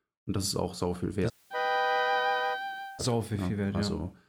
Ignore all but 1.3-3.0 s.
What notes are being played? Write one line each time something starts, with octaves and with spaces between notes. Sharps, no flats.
B4 D#5 G5 B5